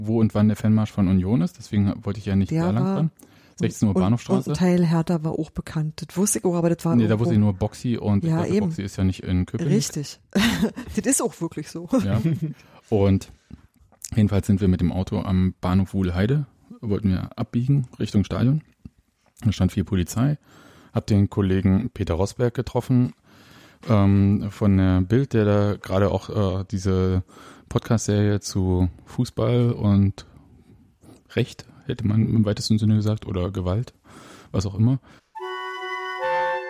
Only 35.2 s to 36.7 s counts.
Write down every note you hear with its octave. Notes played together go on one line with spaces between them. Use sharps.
A5
F#4 B5
F#4
C5 A5